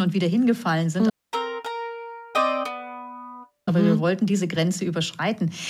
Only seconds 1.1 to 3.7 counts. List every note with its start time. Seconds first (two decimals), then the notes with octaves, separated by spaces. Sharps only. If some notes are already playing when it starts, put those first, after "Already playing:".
1.33 C4 A#4 A#5
1.65 A#4 A#5
2.35 C4 D5 D#5 G5
2.65 B3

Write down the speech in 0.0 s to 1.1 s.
und wieder hingefallen sind. Mhm.